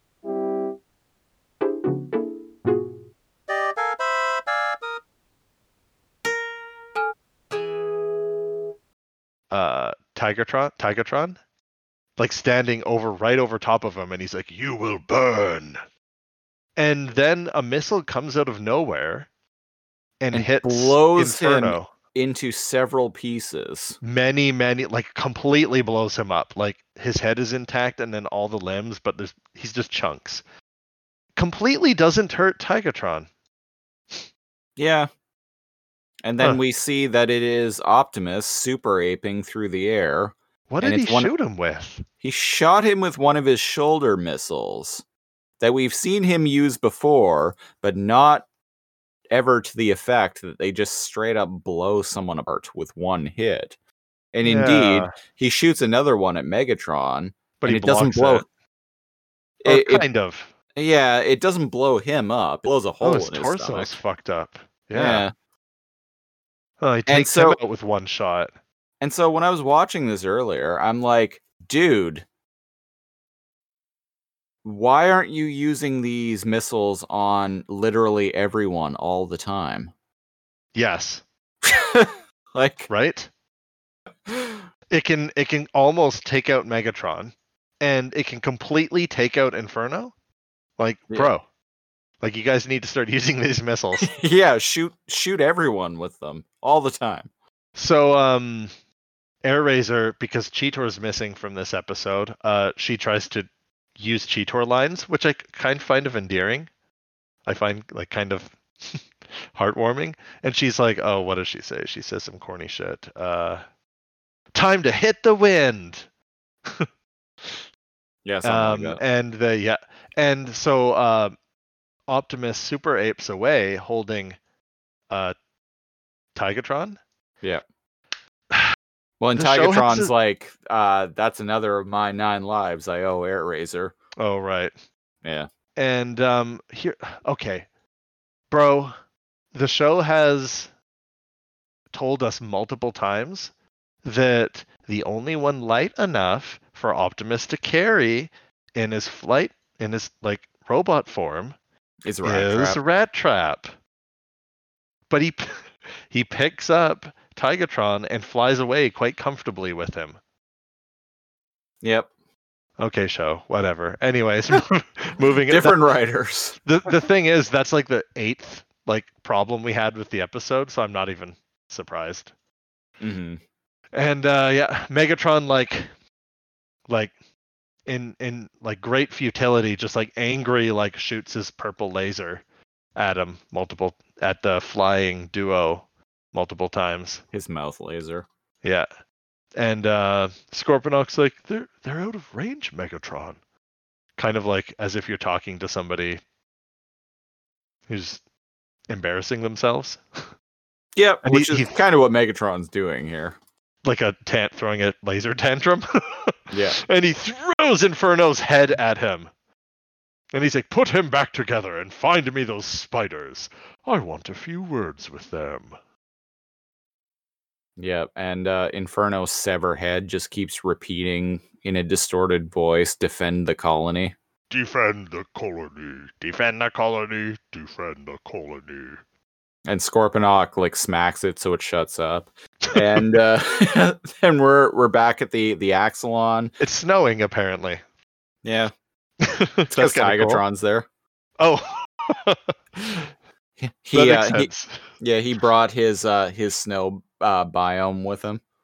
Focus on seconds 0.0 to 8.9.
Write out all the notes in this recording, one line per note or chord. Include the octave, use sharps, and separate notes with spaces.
G3 C4 E4 G4
D4 E4 G4 G#4 C5
C#3 F3 B3 D4 F#4
A#3 D4 E4 G#4 A4
G#2 B2 B3 F4 F#4 G#4
G4 D5 D#5
A4 A#4 F5 G#5
C5 E5 B5
D5 F5 G#5 E6
A#4 D#6
A#4
A4 G#5 F6
E3 G#4 G#5